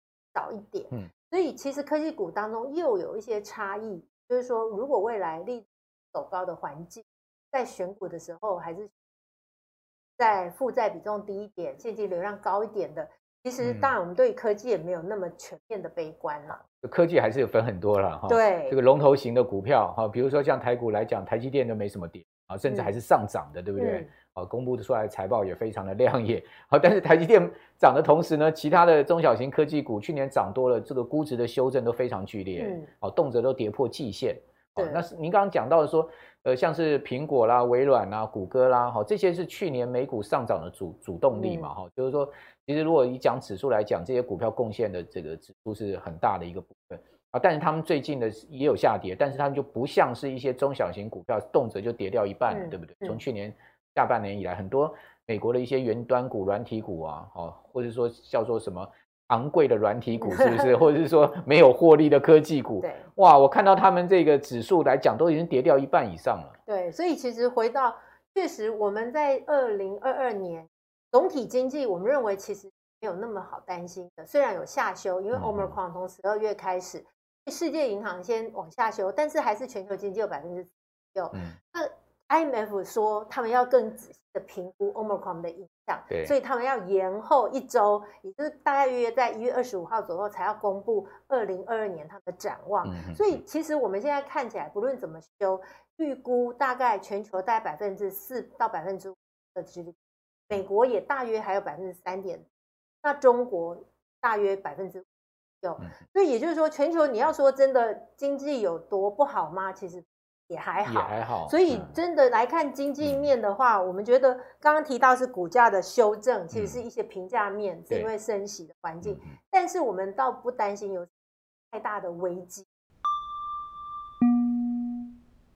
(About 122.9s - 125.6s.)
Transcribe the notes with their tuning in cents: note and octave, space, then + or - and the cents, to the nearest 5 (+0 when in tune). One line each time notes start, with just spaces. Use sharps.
D6 +10
B3 -45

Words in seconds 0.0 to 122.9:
少一点。嗯，所以其实科技股当中又有一些差异，就是说，如果未来利率走高的环境，在选股的时候，还是在负债比重低一点、现金流量高一点的。其实，当然，我们对科技也没有那么全面的悲观了。科技还是有分很多了哈。对，这个龙头型的股票哈，比如说像台股来讲，台积电都没什么跌啊，甚至还是上涨的，对不对？啊，公布的出来的财报也非常的亮眼。好，但是台积电涨的同时呢，其他的中小型科技股去年涨多了，这个估值的修正都非常剧烈，哦，动辄都跌破季线。对，那是您刚刚讲到的说，呃，像是苹果啦、微软啦、谷歌啦，哈，这些是去年美股上涨的主主动力嘛，哈，就是说，其实如果以讲指数来讲，这些股票贡献的这个指数是很大的一个部分啊，但是他们最近的也有下跌，但是他们就不像是一些中小型股票，动辄就跌掉一半了，对不对？从去年下半年以来，很多美国的一些云端股、软体股啊，哦，或者说叫做什么？昂贵的软体股是不是， 或者是说没有获利的科技股？对，哇，我看到他们这个指数来讲，都已经跌掉一半以上了。对，所以其实回到确实，我们在二零二二年总体经济，我们认为其实没有那么好担心的。虽然有下修，因为 Omicron 从十二月开始，世界银行先往下修，但是还是全球经济有百分之六。嗯，那。IMF 说，他们要更仔细的评估 Omicron 的影响，对，所以他们要延后一周，也就是大概约在一月二十五号左右才要公布二零二二年他们的展望。嗯、所以其实我们现在看起来，不论怎么修，预估大概全球大概百分之四到百分之五 的 GDP，美国也大约还有百分之三点，那中国大约百分之五有，所以也就是说，全球你要说真的经济有多不好吗？其实。也还好，也还好。所以真的来看经济面的话，嗯、我们觉得刚刚提到是股价的修正，其实是一些评价面，嗯、是因为升息的环境。但是我们倒不担心有太大的危机，